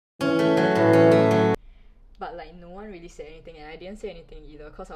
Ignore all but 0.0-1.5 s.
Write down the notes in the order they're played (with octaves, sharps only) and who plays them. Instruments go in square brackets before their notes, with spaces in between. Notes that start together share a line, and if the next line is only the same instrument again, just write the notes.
[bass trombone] E3 [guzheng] C#4
[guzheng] A3
F#3
[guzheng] A2 [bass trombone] E3
[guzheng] C#4
A3
F#3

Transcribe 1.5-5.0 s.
But like no one really said anything, and I didn't say anything either because I